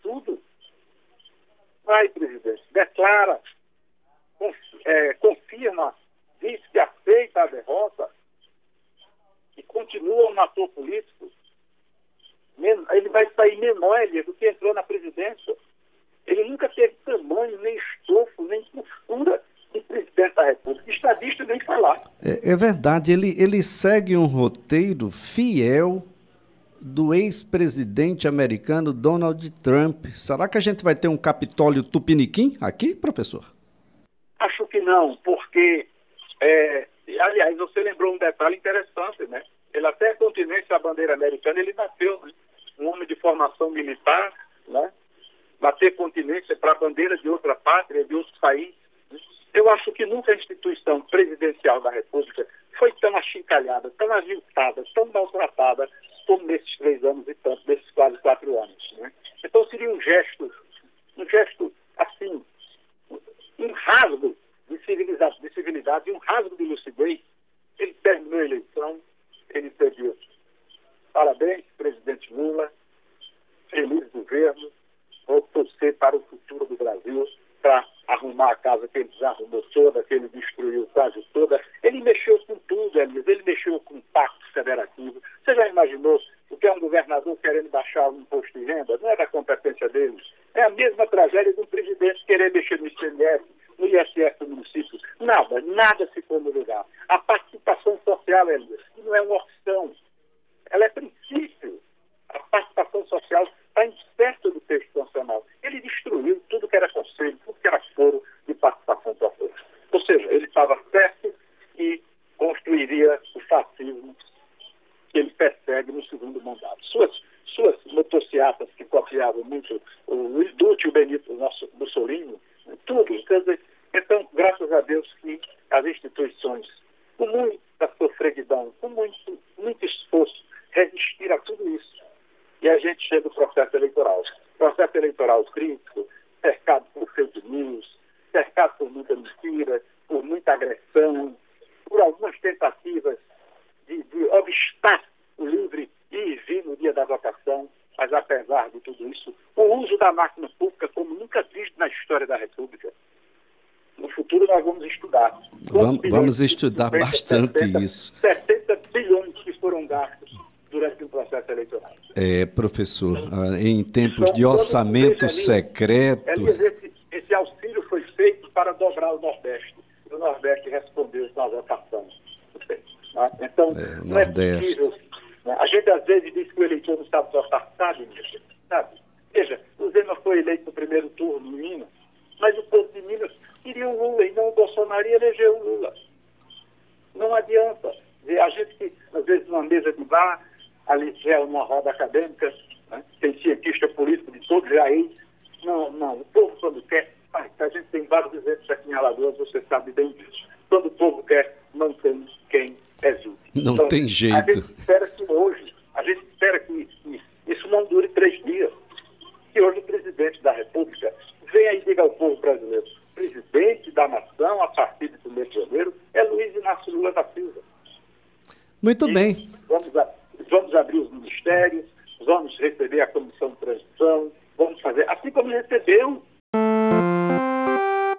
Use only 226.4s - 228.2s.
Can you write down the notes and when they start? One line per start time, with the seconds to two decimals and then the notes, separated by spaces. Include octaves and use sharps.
226.54 A3
226.91 F3
227.30 C4
227.67 G4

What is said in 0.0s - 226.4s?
tudo vai, presidente, declara, é, confirma, diz que aceita a derrota e continua um ator político, ele vai sair menor do que entrou na presidência. Ele nunca teve tamanho, nem estofo, nem postura de presidente da República. Estadista nem falar. É, verdade, ele, ele segue um roteiro fiel do ex-presidente americano Donald Trump. Será que a gente vai ter um Capitólio Tupiniquim aqui, professor? Acho que não, porque, é, aliás, você lembrou um detalhe interessante, né? Ele até continência a bandeira americana, ele nasceu, né? um homem de formação militar, né? Bater continência para a bandeira de outra pátria, de outro país. Eu acho que nunca a instituição presidencial da República foi tão achincalhada, tão aviltada, tão maltratada como nesses três anos e tanto, desses quase quatro anos. Né? Então seria um gesto, um gesto assim, um rasgo de civilidade, de civilidade um rasgo de lucidez. Ele terminou a eleição, ele teve parabéns, presidente Lula, feliz governo, vou torcer para o futuro do Brasil, para arrumar a casa que ele desarrumou toda, que ele destruiu quase toda. Ele mexeu com tudo, Elias. Ele mexeu com o pacto federativo. Você já imaginou o que é um governador querendo baixar o imposto de renda? Não é da competência deles. É a mesma tragédia um presidente querer mexer no ICMS, no ISF do município. Nada, nada ficou no lugar. A participação social, Elias, não é uma opção. Ela é princípio. A participação social está incerta do texto constitucional. Ele destruiu tudo que era conselho, tudo que era foro de participação popular. Ou seja, ele estava certo e construiria o fascismo que ele persegue no segundo mandato. Suas, suas motocicletas que copiavam muito o Duque e o Benito, o nosso Mussolini, tudo. Quer dizer, então, graças a Deus que as instituições, com muita sofreguidão, com muito, muito esforço, resistiram a tudo isso e a gente chega ao processo eleitoral. Processo eleitoral crítico, cercado por fake news, cercado por muita mentira, por muita agressão, por algumas tentativas de, de obstar o livre ir e vir no dia da votação, mas apesar de tudo isso, o uso da máquina pública como nunca visto na história da República. No futuro nós vamos estudar. Vamos, estudar 50, bastante 70, isso. 70 bilhões que foram gastos durante o processo eleitoral. É, professor, ah, em tempos então, de orçamento secreto. Esse, esse auxílio foi feito para dobrar o Nordeste. O Nordeste respondeu na votação. Tá? Então, é, não é possível. Né? A gente às vezes diz que o eleitor não sabe votar, sabe, sabe? Veja, o Zema foi eleito no primeiro turno em Minas, mas o povo de Minas queria o Lula e não o Bolsonaro e elegeu o Lula. Não adianta. A gente que, às vezes, numa mesa de bar, ali é uma roda acadêmica, né? tem cientista político de todos já aí. Não, não, o povo quando quer, a gente tem vários exemplos aqui em Alagoas, você sabe bem disso. Quando o povo quer, não tem quem exulte. Não então, tem jeito. A gente espera que hoje, a gente espera que isso não dure três dias. Que hoje o presidente da República venha e diga ao povo brasileiro, presidente da nação a partir de 1 de janeiro é Luiz Inácio Lula da Silva. Muito bem. Vamos, a, vamos abrir os ministérios, vamos receber a comissão de transição, vamos fazer, assim como recebeu,